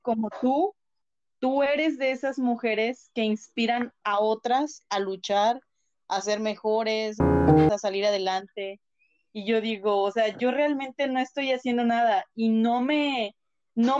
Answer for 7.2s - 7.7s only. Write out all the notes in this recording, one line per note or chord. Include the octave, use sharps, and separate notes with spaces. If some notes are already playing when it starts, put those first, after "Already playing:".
Already playing: E2 C#3 F3 G#4
D#3